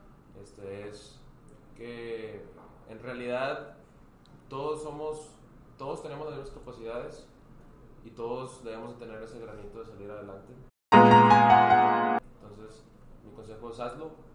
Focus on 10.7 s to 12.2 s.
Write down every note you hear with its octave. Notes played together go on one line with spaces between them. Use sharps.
A#2 G#3 B3 A#5
A#5
G#5
F#5
F#5